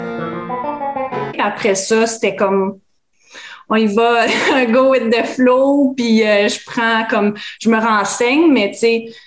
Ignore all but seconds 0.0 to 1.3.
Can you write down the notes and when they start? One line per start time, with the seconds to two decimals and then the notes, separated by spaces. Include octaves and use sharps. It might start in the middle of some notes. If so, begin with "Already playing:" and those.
Already playing: A#2 F3 A#3
0.18 E3
0.33 F3
0.49 B3
0.64 D4
0.81 C#4
0.96 C4
1.12 C#3 F#3 A3 B3